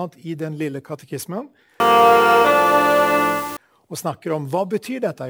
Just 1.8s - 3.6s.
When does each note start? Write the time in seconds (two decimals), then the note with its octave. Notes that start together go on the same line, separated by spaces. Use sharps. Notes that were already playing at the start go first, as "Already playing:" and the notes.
Already playing: G2 D3 F3 A#3
2.43 A2 F3 D4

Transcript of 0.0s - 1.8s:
i den lille katekismen